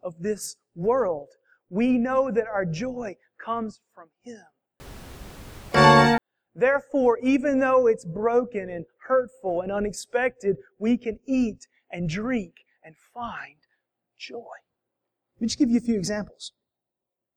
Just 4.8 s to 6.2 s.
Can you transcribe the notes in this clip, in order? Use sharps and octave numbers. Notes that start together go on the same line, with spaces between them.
D2 A#3 C#5 F#5 A5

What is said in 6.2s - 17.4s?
Therefore, even though it's broken and hurtful and unexpected, we can eat and drink and find joy. Let me just give you a few examples.